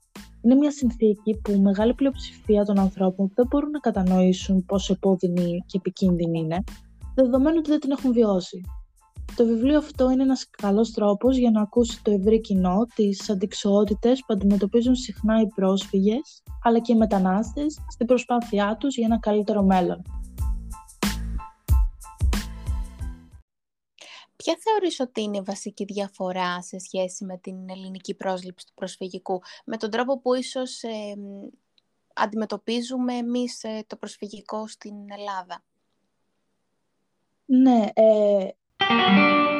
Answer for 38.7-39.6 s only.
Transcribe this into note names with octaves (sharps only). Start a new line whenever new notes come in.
G4
A#3
F#4
G3
D4